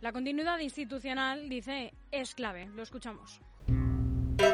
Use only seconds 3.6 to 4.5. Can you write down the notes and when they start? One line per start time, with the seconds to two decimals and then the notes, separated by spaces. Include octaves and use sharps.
3.68 D1 A#1 C3
4.39 G3 E5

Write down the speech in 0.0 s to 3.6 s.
La continuidad institucional, dice, es clave. Lo escuchamos.